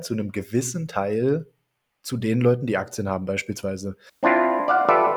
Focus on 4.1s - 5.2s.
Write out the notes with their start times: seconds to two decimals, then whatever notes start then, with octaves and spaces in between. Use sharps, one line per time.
4.23 C4 D4 E4 F4
4.68 D5 F5 F#5
4.88 F4 G4 A4 B4 D5 E5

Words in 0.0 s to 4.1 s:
zu einem gewissen Teil zu den Leuten, die Aktien haben beispielsweise